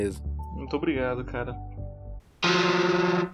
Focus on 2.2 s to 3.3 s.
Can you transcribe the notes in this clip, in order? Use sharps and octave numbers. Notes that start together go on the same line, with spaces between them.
F3 F#3